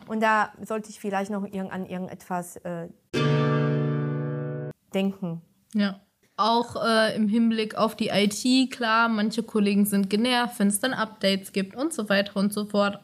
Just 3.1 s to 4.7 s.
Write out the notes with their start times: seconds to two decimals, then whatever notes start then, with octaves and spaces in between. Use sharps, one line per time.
3.14 B2 D3 A#3 D6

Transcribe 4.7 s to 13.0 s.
denken. Ja. Auch äh, im Hinblick auf die IT, klar, manche Kollegen sind genervt, wenn es dann Updates gibt und so weiter und so fort.